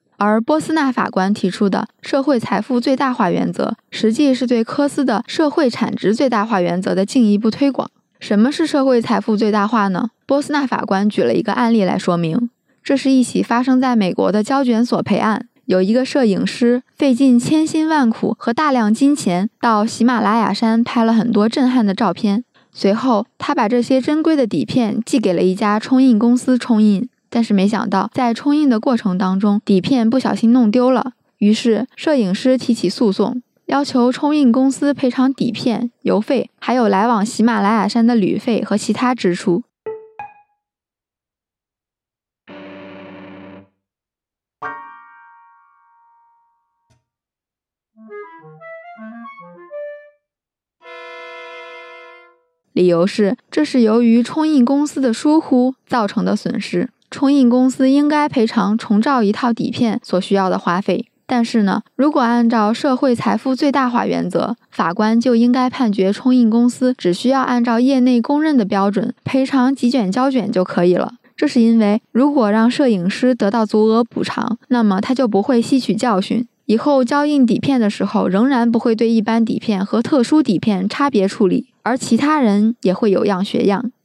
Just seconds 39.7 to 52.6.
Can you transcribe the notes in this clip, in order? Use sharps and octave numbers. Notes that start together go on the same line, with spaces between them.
A4
G#5
G2 F#3 D4
A#5 C#6 D6 F6 G6 A#6
A3
G#4
E4
D#3
E5
F5
A3
A#3
C#6
F3
F4
D5
F4 B4 E5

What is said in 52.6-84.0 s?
理由是，这是由于冲印公司的疏忽造成的损失。冲印公司应该赔偿重照一套底片所需要的花费，但是呢，如果按照社会财富最大化原则，法官就应该判决冲印公司只需要按照业内公认的标准赔偿几卷胶卷就可以了。这是因为，如果让摄影师得到足额补偿，那么他就不会吸取教训，以后胶印底片的时候仍然不会对一般底片和特殊底片差别处理，而其他人也会有样学样。